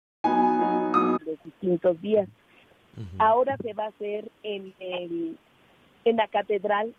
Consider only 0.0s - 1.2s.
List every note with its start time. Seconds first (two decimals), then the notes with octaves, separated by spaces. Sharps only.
0.24 F#3 B3 D#4 G#5
0.59 F#3 B3 D#4
0.94 F#3 B3 D#4 D#6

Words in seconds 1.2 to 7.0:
los distintos días. Uh -huh. Ahora se va a hacer en el en la Catedral